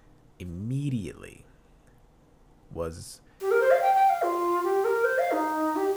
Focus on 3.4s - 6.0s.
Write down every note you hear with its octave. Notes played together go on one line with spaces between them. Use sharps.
G4
A#4
C5
F5
G5
G5
F5
F4
G4
A#4
C5
F5
D#4
G4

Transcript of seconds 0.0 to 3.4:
immediately was